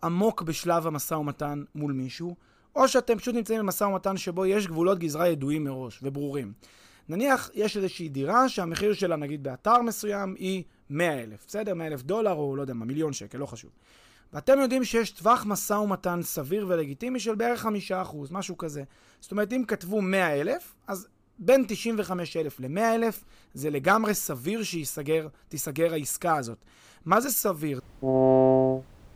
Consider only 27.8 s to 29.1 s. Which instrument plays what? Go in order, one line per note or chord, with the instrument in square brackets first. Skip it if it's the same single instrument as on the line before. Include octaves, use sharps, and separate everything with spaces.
[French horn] C3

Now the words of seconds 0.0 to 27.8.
עמוק בשלב המשא ומתן מול מישהו, או שאתם פשוט נמצאים במשא ומתן שבו יש גבולות גזרה ידועים מראש וברורים. נניח יש איזושהי דירה שהמחיר שלה, נגיד באתר מסוים, היא 100 אלף, בסדר? 100 אלף דולר או לא יודע מה, מיליון שקל, לא חשוב. ואתם יודעים שיש טווח משא ומתן סביר ולגיטימי של בערך חמישה אחוז, משהו כזה. זאת אומרת, אם כתבו 100 אלף, אז בין 95 אלף ל-100 אלף, זה לגמרי סביר שתיסגר העסקה הזאת. מה זה סביר?